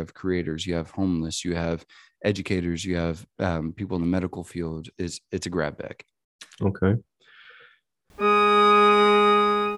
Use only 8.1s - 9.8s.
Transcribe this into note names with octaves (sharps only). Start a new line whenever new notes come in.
G#3 D#6